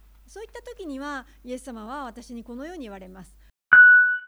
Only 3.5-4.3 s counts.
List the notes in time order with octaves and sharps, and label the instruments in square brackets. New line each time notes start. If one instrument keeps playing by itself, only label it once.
[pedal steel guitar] F#6